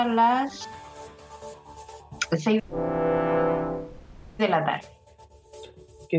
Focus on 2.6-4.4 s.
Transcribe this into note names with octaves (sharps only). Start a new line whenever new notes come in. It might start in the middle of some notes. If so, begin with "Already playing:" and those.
C3 E3 F3 D4 B4